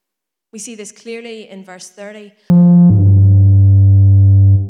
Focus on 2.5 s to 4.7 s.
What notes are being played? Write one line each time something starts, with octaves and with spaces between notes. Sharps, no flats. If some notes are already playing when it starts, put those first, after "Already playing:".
Already playing: F3
G#2
G2